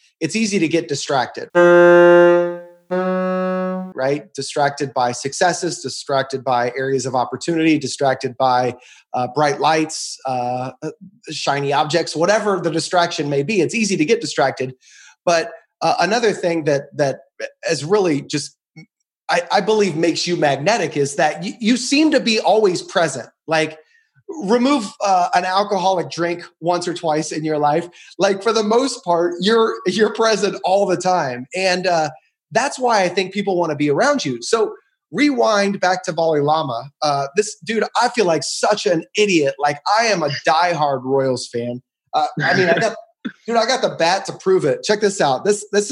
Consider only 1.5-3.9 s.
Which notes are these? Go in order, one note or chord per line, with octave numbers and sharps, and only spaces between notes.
F3
F#3